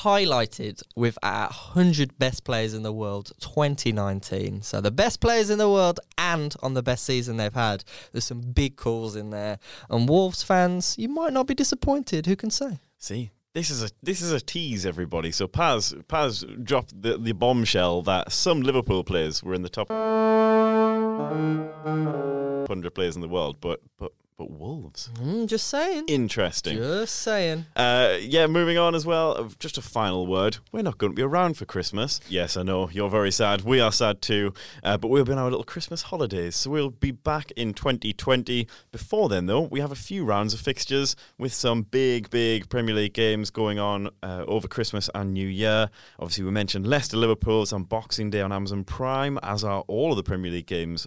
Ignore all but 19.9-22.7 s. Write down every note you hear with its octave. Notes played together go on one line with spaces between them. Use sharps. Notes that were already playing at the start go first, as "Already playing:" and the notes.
Already playing: A3
D3
D#3
D#3
D3
C#3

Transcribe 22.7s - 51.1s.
hundred players in the world, but but but Wolves. Mm, just saying. Interesting. Just saying. Uh, yeah, moving on as well. uh, Just a final word. We're not going to be around for Christmas. Yes, I know you're very sad. We are sad too. Uh, but we'll be on our little Christmas holidays, so we'll be back in 2020. Before then, though, we have a few rounds of fixtures with some big, big Premier League games going on uh, over Christmas and New Year. Obviously, we mentioned Leicester Liverpool. It's on Boxing Day on Amazon Prime, as are all of the Premier League games